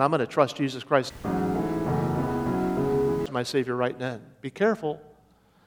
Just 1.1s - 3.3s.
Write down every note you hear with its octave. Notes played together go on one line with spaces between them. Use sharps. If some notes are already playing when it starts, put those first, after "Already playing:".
A1 G#2 F#3 C#4
G#2 E3 A3 E4
F#1 E2 B2 A3
C#2 C#3 G#3 B3 E4
B2 F#3 C#4 E4
D2 C#3 G#3 B3
E3 G#3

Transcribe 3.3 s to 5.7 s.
as my Savior right then. Be careful.